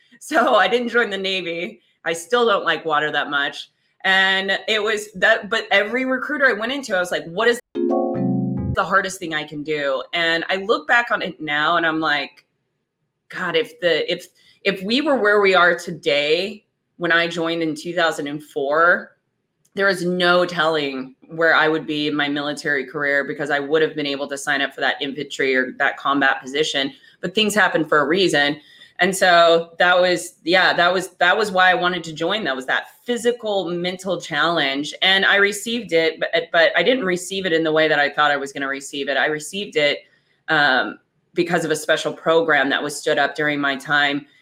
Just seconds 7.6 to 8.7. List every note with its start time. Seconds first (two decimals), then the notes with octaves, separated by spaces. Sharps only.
7.75 A#3 C4 C#4 F4 G#4
7.89 C5 C#5 E5 F#5 G5 C#6
8.14 C3 F#3 G#3 C4
8.57 E2 G#2 B2